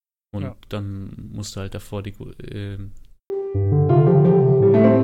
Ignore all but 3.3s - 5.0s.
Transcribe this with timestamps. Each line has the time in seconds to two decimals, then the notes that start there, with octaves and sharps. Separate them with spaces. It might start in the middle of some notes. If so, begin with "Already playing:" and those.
Already playing: G4
3.54 G2
3.72 D3
3.89 C3 F4
3.98 D3
4.06 F3 G4
4.16 D3
4.25 F3 G4
4.33 D3
4.42 C3
4.60 A2 G3
4.74 A3
4.84 C4